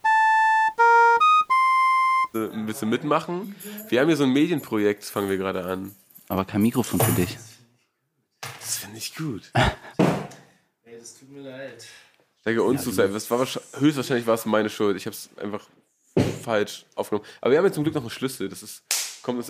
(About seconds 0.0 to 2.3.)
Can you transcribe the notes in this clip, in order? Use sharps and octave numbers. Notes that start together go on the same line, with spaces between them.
A5
A#4
D#6
C6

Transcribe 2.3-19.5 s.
du, willst du mitmachen? Wir haben hier so ein Medienprojekt, das fangen wir gerade an. Aber kein Mikrofon für dich. Das finde ich gut. Ey, das tut mir leid. Steiger, uns ja, zu sein. Das war höchstwahrscheinlich war es meine Schuld. Ich habe es einfach falsch aufgenommen. Aber wir haben jetzt zum Glück noch einen Schlüssel. Das ist, kommt uns